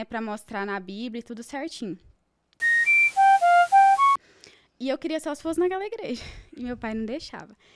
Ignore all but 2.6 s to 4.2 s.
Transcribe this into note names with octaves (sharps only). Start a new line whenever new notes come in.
A#6
D7
G5
F5
G5
C#6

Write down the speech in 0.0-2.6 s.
Pra mostrar na Bíblia e tudo certinho.